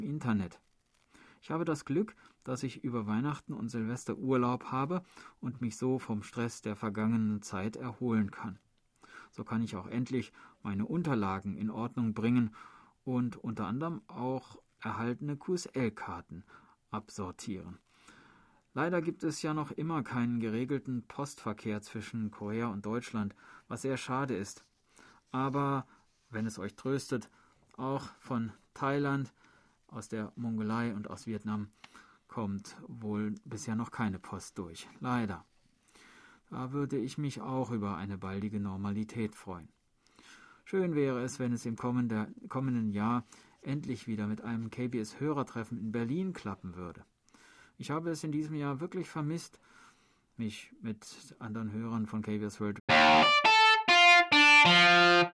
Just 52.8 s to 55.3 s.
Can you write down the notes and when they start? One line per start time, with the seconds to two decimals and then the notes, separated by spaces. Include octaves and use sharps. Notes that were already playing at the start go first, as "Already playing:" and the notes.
52.89 D#2
53.22 D5
53.45 A4
53.89 F4
54.32 D4
54.65 F3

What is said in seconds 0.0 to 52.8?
Internet. Ich habe das Glück, dass ich über Weihnachten und Silvester Urlaub habe und mich so vom Stress der vergangenen Zeit erholen kann. So kann ich auch endlich meine Unterlagen in Ordnung bringen und unter anderem auch erhaltene QSL-Karten absortieren. Leider gibt es ja noch immer keinen geregelten Postverkehr zwischen Korea und Deutschland, was sehr schade ist. Aber, wenn es euch tröstet, auch von Thailand, aus der Mongolei und aus Vietnam kommt wohl bisher noch keine Post durch. Leider. Da würde ich mich auch über eine baldige Normalität freuen. Schön wäre es, wenn es im kommenden Jahr endlich wieder mit einem KBS-Hörertreffen in Berlin klappen würde. Ich habe es in diesem Jahr wirklich vermisst, mich mit anderen Hörern von KBS World